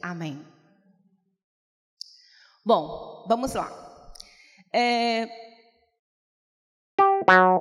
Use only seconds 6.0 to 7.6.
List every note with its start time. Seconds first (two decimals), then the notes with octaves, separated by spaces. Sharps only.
6.99 G4
7.28 F#3